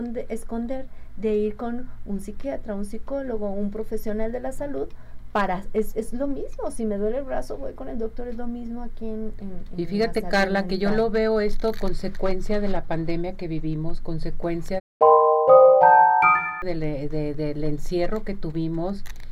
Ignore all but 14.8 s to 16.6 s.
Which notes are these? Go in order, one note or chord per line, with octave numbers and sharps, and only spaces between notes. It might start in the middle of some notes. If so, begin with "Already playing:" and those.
A#4 D#5 G5 B5 C6
C5 D5 G5 D#6
F#5 A5 A#5 G6
D#6 F6 D7
A6